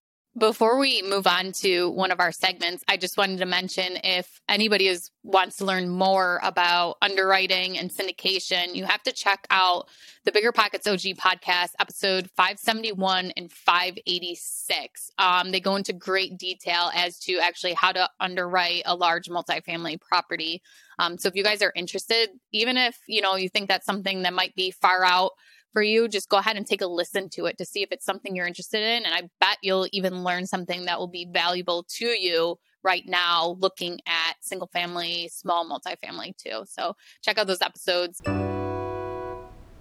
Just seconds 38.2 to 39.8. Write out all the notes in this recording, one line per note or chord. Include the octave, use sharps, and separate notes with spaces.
G2 E4 F#4 B4 D5 E7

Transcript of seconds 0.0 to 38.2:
Before we move on to one of our segments, I just wanted to mention if anybody is wants to learn more about underwriting and syndication, you have to check out the Bigger Pockets OG podcast, episode 571 and 586. Um, they go into great detail as to actually how to underwrite a large multifamily property. Um, so if you guys are interested, even if you know you think that's something that might be far out for you, just go ahead and take a listen to it to see if it's something you're interested in. And I bet you'll even learn something that will be valuable to you right now looking at single family, small multifamily too. So check out those episodes.